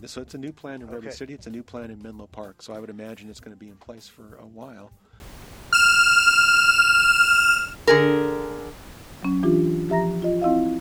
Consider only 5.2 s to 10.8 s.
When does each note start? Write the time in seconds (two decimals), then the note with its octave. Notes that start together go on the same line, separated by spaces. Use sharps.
5.73 F6 E7
7.87 D3 G#4 A#4
9.23 F#3 C#4
9.43 E3 D4 F4 G4
9.89 F3 G4 E5 A#5 A#6
10.22 F4 D#5
10.42 C4 E4 D#5 F5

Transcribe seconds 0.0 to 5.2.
This, so it's a new plan in Redwood Okay. City. It's a new plan in Menlo Park. So I would imagine it's going to be in place for a while.